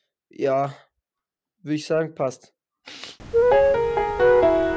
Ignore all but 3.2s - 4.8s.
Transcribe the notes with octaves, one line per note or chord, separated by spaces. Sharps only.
A#4
B4
G#4 C#5
A#4
G#4
F#4 B4
E4